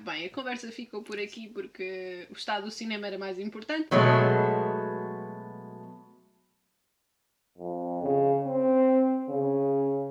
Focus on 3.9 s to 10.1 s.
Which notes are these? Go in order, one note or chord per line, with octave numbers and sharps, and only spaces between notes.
B2 F#3 G#3 A3
F2
C#3
C4
C#3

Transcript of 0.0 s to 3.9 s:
Bem, a conversa ficou por aqui porque o estado do cinema era mais importante.